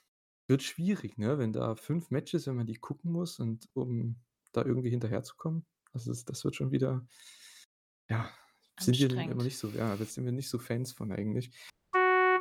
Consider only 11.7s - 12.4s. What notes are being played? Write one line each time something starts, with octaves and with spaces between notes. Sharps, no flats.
F#4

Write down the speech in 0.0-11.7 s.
Wird schwierig, ne, wenn da 5 Matches wenn man die gucken muss und um da irgendwie hinterherzukommen. Also, das das wird schon wieder ja, sind wir immer nicht so ja, da sind wir nicht so Fans von eigentlich.